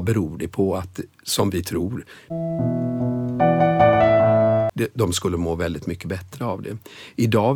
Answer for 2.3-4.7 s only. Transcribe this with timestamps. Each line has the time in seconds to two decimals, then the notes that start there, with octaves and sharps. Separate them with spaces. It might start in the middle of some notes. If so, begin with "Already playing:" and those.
Already playing: E3 E5
2.59 B2
3.00 B2
3.40 E3 D5 F#5
3.59 D5 F#5
3.80 A2 D5 F#5
3.93 F#5
4.00 E5
4.20 A2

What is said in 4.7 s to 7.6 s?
de skulle må väldigt mycket bättre av det. Idag